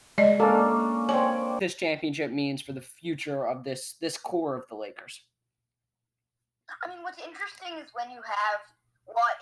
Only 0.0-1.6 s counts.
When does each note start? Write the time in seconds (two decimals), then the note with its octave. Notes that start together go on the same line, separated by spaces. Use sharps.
0.18 G#3 D5 D#5
0.40 A#3 C#4 D4 A4
1.09 C4 C#5 D5 G#5 D6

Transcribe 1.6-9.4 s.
this championship means for the future of this this core of the Lakers? I mean, what's interesting is when you have what